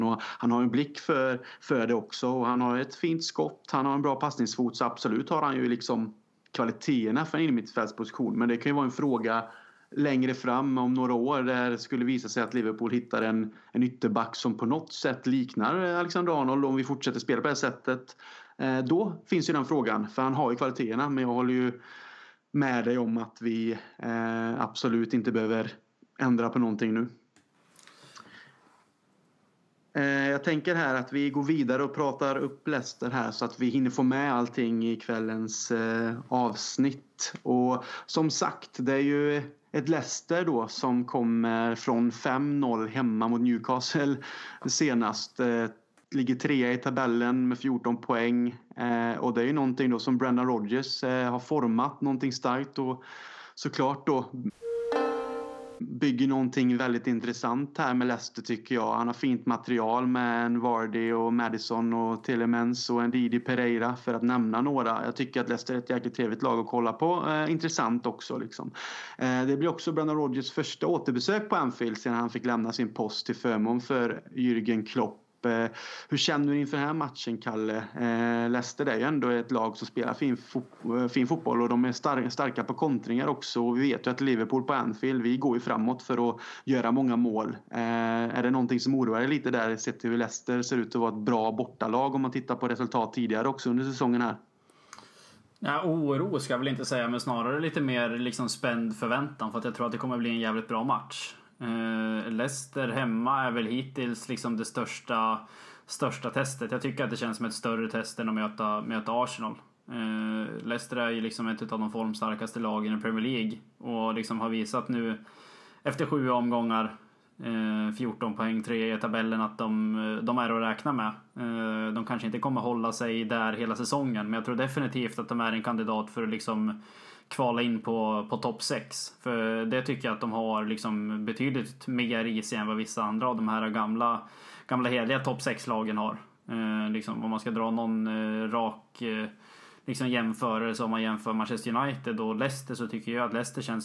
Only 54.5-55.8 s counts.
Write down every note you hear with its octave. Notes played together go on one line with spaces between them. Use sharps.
A#4
C4 D4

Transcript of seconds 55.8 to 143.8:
bygger någonting väldigt intressant här med Leicester tycker jag. Han har fint material med en Vardy och Madison och Telemens och en Didi Pereira för att nämna några. Jag tycker att Leicester är ett jäkligt trevligt lag att kolla på. Eh, intressant också liksom. Eh, det blir också Brennan Rodgers första återbesök på Anfield sedan han fick lämna sin post till förmån för Jürgen Klopp Eh, hur känner du inför den här matchen, Kalle? Eh, Leicester är ju ändå ett lag som spelar fin, fo- eh, fin fotboll och de är star starka på kontringar också. Och vi vet ju att Liverpool på Anfield, vi går ju framåt för att göra många mål. Är det någonting som oroar dig lite där, sett till hur Leicester ser ut att vara ett bra bortalag om man tittar på resultat tidigare också under säsongen här? Ja, oro ska jag väl inte säga, men snarare lite mer liksom spänd förväntan för att jag tror att det kommer bli en jävligt bra match. Uh, Leicester hemma är väl hittills liksom det största, största testet. Jag tycker att det känns som ett större test än att möta, möta Arsenal. Uh, Leicester är ju liksom ett av de formstarkaste lagen i Premier League och liksom har visat nu efter sju omgångar eh, 14 poäng, 3 i tabellen att de, de är att räkna med. De kanske inte kommer hålla sig där hela säsongen men jag tror definitivt att de är en kandidat för att liksom kvala in på, på topp 6. För det tycker jag att de har liksom betydligt mer i sig än vad vissa andra av de här gamla, gamla heliga topp 6-lagen har. Eh, liksom, om man ska dra någon eh, rak eh, liksom jämförelse om man jämför Manchester United och Leicester så tycker jag att Leicester känns